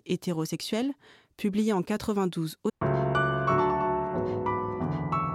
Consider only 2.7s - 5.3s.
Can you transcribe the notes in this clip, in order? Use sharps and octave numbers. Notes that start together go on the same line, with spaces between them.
C#2 C#3 F#3 A3
D6 F#6
D2 D3 F#3 A3 C#6 E6
A5 C#6
A5 C#6
A5 C#6
A1 G#2 F#3 B3
B5 D6
F#1 E2 D3
C#6 E6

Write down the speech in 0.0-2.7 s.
hétérosexuelle, publié en 92 aux